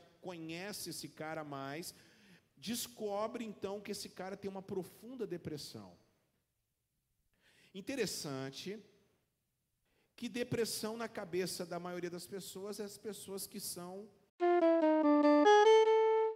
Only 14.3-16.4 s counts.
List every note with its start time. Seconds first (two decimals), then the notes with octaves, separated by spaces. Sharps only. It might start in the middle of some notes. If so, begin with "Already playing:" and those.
14.41 F4
14.61 E4
14.81 D#4
15.03 D4
15.23 D4
15.44 G#4
15.65 A4
15.86 A4